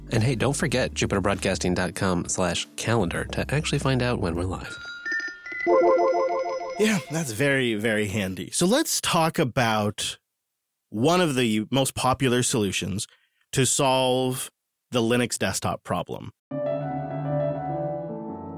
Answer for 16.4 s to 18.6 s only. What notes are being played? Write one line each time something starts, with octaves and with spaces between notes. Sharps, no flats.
C#3 D5
D2 E5
F#5
C#3
F#5
D2 E5
D5
C#3
E5
D2
F#5
E3 D5
E3
A3
F#2